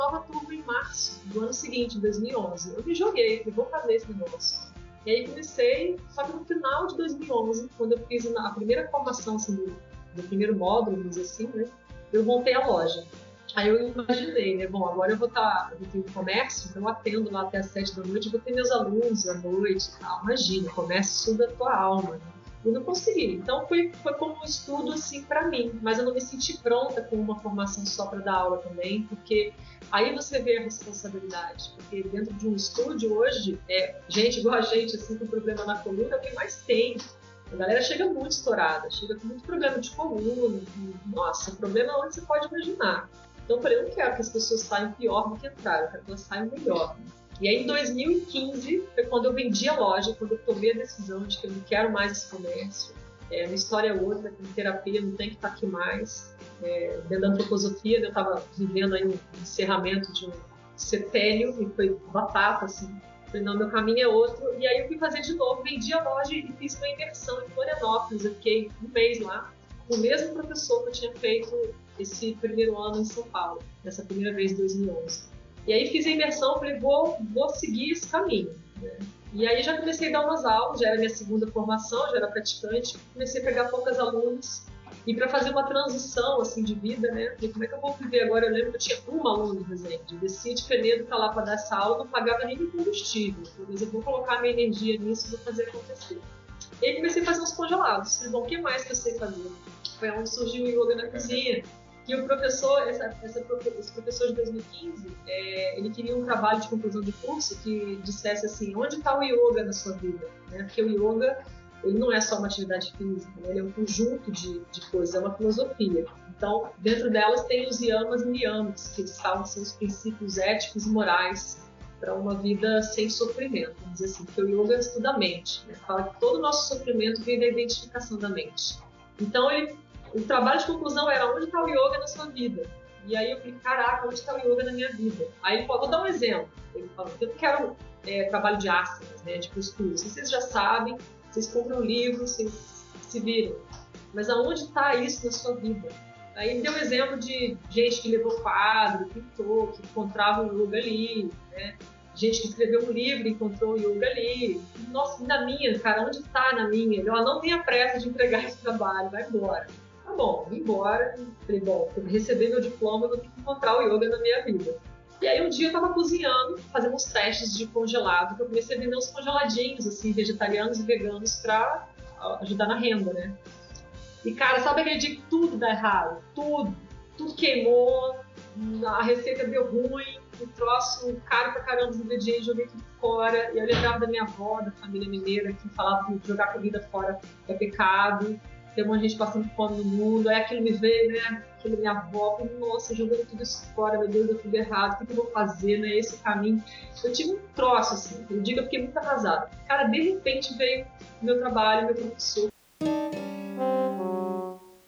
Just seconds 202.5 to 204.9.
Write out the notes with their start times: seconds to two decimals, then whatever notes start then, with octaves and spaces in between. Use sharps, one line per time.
202.81 D4 D#4
203.12 G3 C#4
203.58 C4
203.99 F#3